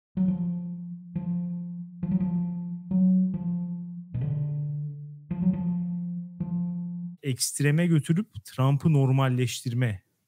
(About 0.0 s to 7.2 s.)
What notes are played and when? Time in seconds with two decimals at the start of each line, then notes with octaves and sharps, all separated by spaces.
0.17 F#3
0.28 F3
1.16 F3
2.03 F3
2.11 F#3
2.20 F3
2.91 F#3
3.34 F3
4.14 B2
4.21 D3
5.31 F3
5.42 F#3
5.53 F3
6.40 F3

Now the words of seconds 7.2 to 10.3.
ekstreme götürüp Trump'ı normalleştirme